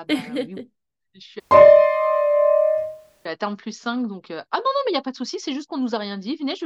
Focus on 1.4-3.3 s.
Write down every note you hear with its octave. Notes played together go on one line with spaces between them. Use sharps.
D5 D#5 C6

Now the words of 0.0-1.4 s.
bah oui. Je suis